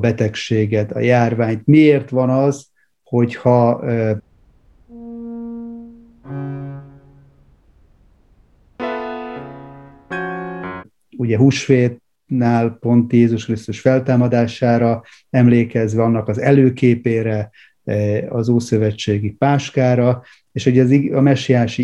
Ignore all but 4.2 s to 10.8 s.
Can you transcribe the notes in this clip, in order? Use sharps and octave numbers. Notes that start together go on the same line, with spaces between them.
A#3
C#3 C#4 F#4
B3 F4 A4 B4 E5
C#3
F3 C#4 F#4 G6 G#6 D#7
F#2